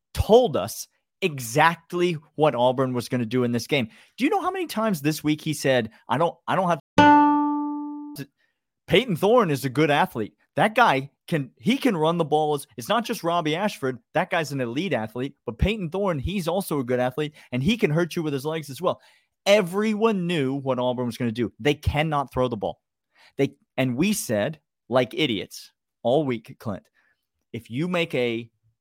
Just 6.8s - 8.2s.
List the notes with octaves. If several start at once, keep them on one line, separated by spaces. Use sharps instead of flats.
D4